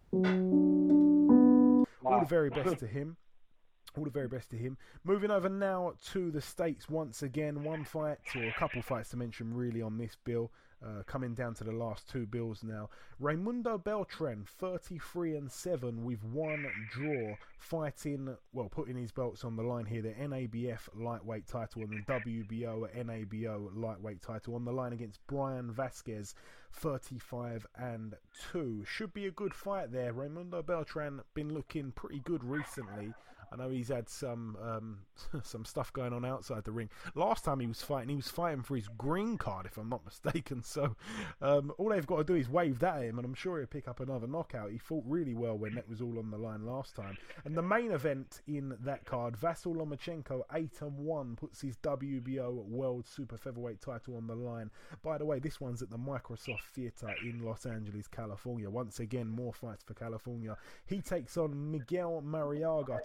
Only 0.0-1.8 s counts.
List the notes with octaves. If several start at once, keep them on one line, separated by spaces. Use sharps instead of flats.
F#3
D4
D4
B3